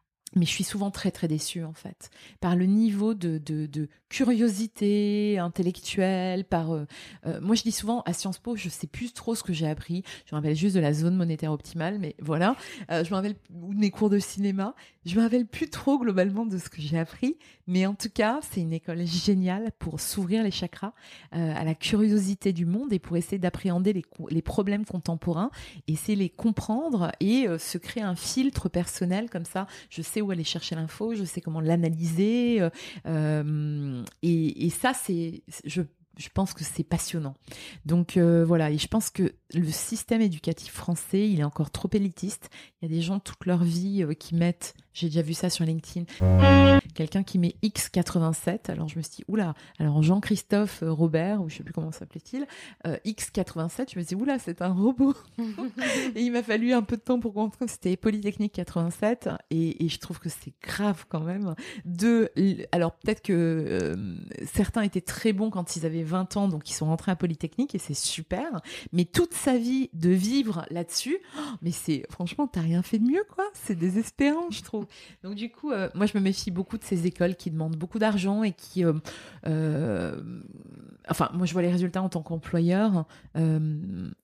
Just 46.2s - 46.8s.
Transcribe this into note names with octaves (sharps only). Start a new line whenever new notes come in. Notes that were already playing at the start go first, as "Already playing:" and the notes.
Already playing: F#2
C#4